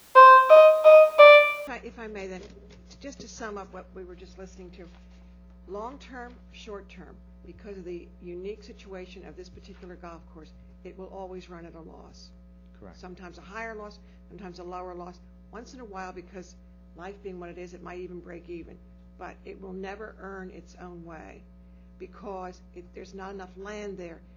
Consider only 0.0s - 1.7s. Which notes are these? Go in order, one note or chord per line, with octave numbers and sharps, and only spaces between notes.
C5
D#5
D#5
D5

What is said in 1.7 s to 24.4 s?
I, if I may then, just to sum up what we were just listening to, long-term, short-term, because of the unique situation of this particular golf course, it will always run at a loss. Correct. Sometimes a higher loss, sometimes a lower loss. Once in a while, because life being what it is, it might even break even. But it will never earn its own way because it, there's not enough land there